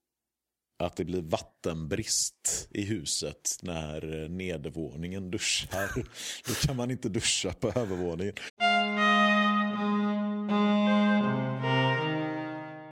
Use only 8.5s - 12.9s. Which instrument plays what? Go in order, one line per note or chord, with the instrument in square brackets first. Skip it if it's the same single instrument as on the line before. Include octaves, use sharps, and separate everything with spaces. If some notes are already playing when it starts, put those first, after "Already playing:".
[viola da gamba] G#3 [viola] F5
[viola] D#5
[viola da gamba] G#3
G#3
[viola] C5
[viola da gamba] C3
[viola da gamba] C3 [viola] A#4
[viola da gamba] D#3